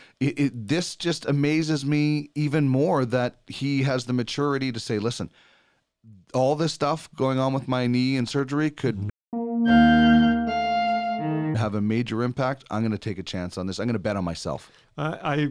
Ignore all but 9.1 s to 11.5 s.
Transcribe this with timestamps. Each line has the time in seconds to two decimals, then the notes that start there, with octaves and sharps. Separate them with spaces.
9.33 A#3
9.67 D#2 F5 G6
10.47 A3 F5
11.18 D#3